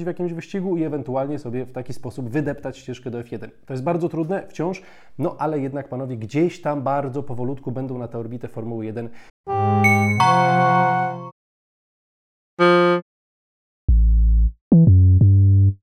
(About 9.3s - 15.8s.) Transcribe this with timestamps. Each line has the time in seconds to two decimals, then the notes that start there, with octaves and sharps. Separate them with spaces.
9.48 G#2 G#3 G4
9.84 C#7
10.20 C3 F3 F#5 A#5 C#6
12.59 F3
13.89 A1
14.72 E3
14.87 F#2
15.21 G2